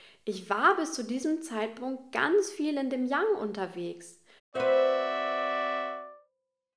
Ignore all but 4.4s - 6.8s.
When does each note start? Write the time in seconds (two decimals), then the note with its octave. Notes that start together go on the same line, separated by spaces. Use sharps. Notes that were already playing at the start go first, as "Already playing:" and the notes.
4.55 C4 F#4 B4 C5 D5 E5